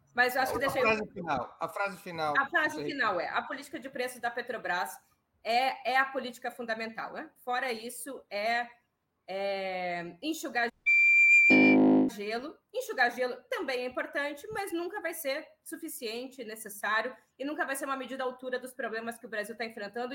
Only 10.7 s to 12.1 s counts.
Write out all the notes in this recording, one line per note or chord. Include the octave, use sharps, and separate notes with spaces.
D7
G#1